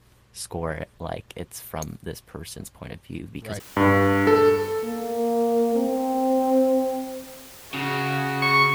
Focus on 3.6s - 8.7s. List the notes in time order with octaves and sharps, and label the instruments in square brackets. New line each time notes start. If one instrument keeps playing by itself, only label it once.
[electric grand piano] G2
A4
[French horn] A#3
C4
[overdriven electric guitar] C#3 [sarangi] F#4
[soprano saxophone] C#6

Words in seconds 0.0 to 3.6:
score it like it's from this person's point of view because Right.